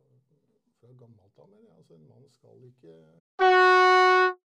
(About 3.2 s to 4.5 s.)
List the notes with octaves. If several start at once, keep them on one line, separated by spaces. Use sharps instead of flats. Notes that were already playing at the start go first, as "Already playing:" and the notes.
F#4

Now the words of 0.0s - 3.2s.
fra gammelt av. mener jeg. Altså, en mann skal ikke,